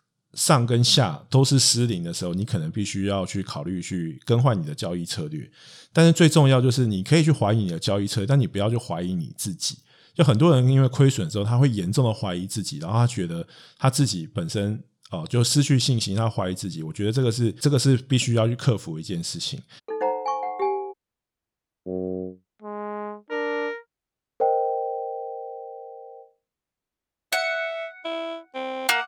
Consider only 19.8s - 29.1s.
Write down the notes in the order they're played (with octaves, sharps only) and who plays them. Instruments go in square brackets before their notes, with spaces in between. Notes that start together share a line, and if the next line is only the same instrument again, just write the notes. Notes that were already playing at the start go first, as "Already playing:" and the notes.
[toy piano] D#4 A4
D#4 C5 F#5 A#5
G#5 C#6
F#5
G4 G#5
[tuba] F#2
[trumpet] G#3
[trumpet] D4 [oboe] A#4
[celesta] A#4 C5 D#5 G5
[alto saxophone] E5 [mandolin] F#5
[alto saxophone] E4
C4
[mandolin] A#3 [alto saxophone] F#5